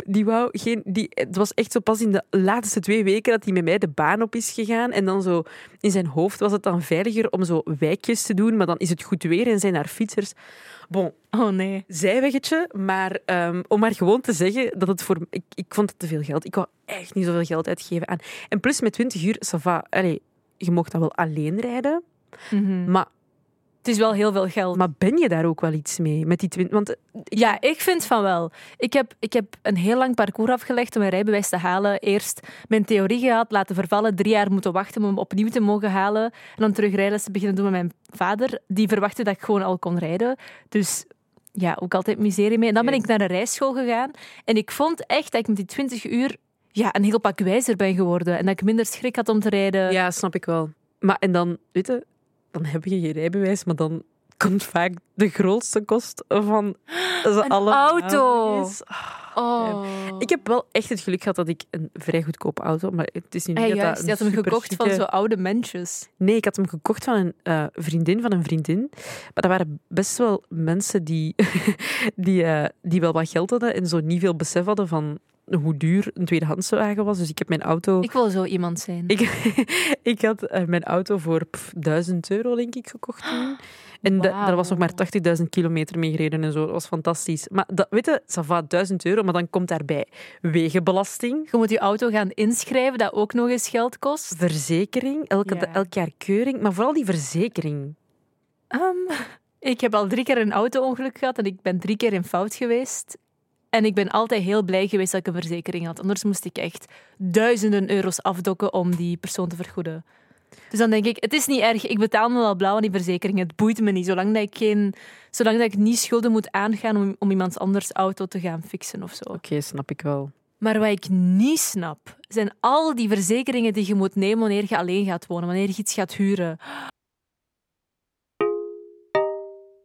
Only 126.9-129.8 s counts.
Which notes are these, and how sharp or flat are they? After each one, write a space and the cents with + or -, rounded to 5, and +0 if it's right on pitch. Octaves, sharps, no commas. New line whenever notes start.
F4 +0 G#4 +0
G4 +0 D#5 +0 A#5 +0